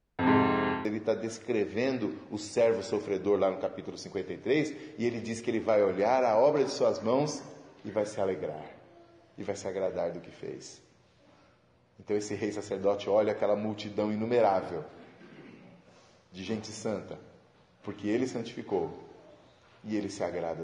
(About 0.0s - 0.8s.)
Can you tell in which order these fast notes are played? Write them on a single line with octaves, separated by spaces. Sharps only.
F2 C3 G#2